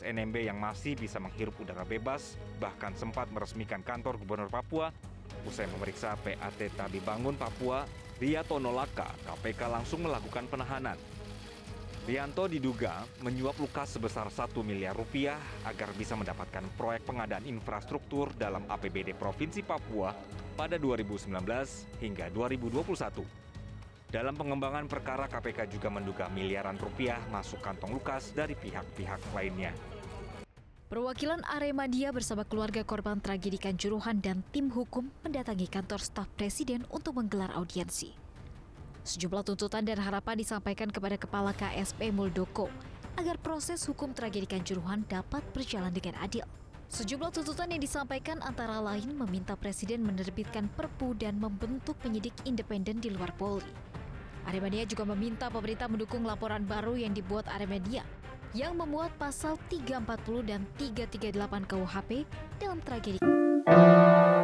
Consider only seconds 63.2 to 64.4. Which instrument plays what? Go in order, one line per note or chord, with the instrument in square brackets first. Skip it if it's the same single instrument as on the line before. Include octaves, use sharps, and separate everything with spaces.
[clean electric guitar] D4 F4
[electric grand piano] E3 F3 [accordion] D5 F#5 A5 [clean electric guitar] E5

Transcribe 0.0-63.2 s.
NMB yang masih bisa menghirup udara bebas, bahkan sempat meresmikan kantor Gubernur Papua, usai memeriksa PAT Tabi Bangun Papua, Riyato Nolaka, KPK langsung melakukan penahanan. Rianto diduga menyuap Lukas sebesar 1 miliar rupiah agar bisa mendapatkan proyek pengadaan infrastruktur dalam APBD Provinsi Papua pada 2019 hingga 2021. Dalam pengembangan perkara KPK juga menduga miliaran rupiah masuk kantong Lukas dari pihak-pihak lainnya. Perwakilan Aremadia bersama keluarga korban tragedi Kanjuruhan dan tim hukum mendatangi kantor staf presiden untuk menggelar audiensi. Sejumlah tuntutan dan harapan disampaikan kepada Kepala KSP Muldoko agar proses hukum tragedi Kanjuruhan dapat berjalan dengan adil. Sejumlah tuntutan yang disampaikan antara lain meminta Presiden menerbitkan perpu dan membentuk penyidik independen di luar Polri. Aremania juga meminta pemerintah mendukung laporan baru yang dibuat Aremania yang memuat pasal 340 dan 338 KUHP dalam tragedi